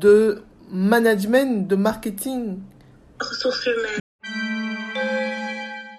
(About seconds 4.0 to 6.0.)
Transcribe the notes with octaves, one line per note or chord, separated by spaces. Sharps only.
G#3 A3 G6 B6 D7
C5 G#5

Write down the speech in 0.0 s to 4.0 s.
de management, de marketing? Ressources humaines.